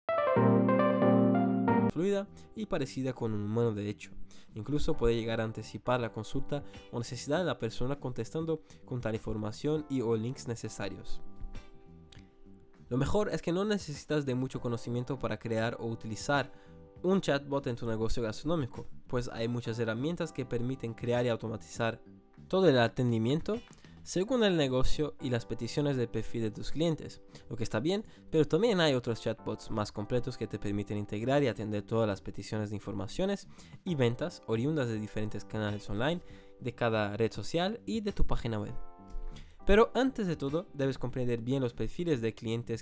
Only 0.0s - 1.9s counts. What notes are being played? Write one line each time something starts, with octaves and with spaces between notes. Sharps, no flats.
E5
D5
C5
A#2 G3 C4 A#4
C5
D5
C5
A#2 G3 C4 D5
F5
A2 G3 A#3 A#4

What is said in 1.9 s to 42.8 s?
fluida y parecida con un humano de hecho. Incluso puede llegar a anticipar la consulta o necesidad de la persona contestando con tal información y o links necesarios. Lo mejor es que no necesitas de mucho conocimiento para crear o utilizar un chatbot en tu negocio gastronómico, pues hay muchas herramientas que permiten crear y automatizar todo el atendimiento según el negocio y las peticiones de perfil de tus clientes, lo que está bien, pero también hay otros chatbots más completos que te permiten integrar y atender todas las peticiones de informaciones y ventas oriundas de diferentes canales online, de cada red social y de tu página web. Pero antes de todo, debes comprender bien los perfiles de clientes